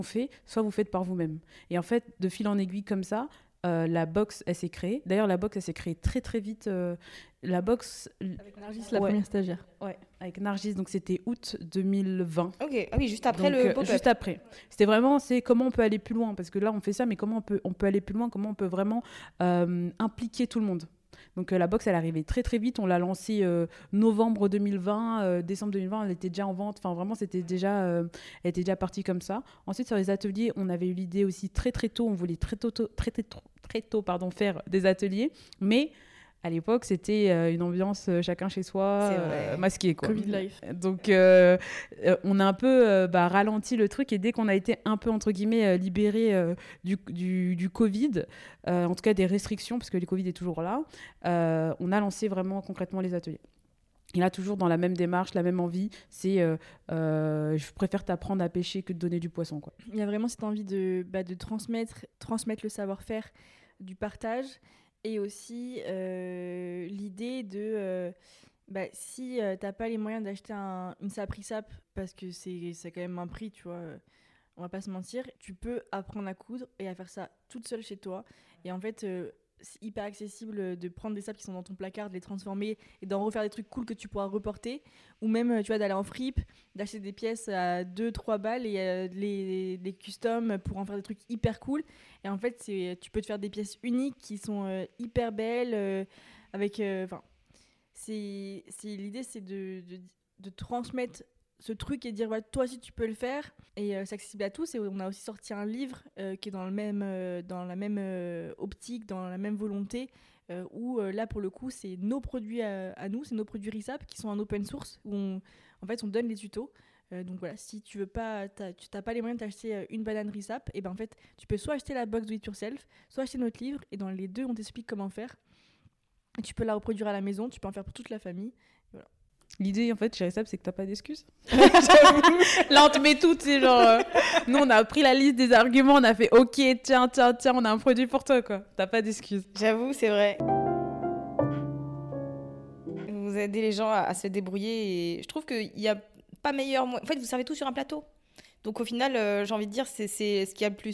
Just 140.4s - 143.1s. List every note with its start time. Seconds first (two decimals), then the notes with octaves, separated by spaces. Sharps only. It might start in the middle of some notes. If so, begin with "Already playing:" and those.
Already playing: C#2 C#3 E3 G3 A#3 C#4 E4 E5
140.48 G4 G5
140.66 F4 F5
141.02 F4 F5
141.39 C#2 C#3 E3 D4 D5
142.12 C#4 C#5
142.86 E3 G3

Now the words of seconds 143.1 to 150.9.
Vous aidez les gens à, se débrouiller et je trouve qu'il n'y a pas meilleur. En fait, vous servez tout sur un plateau. Donc au final, euh, j'ai envie de dire, c'est ce qu'il y a le plus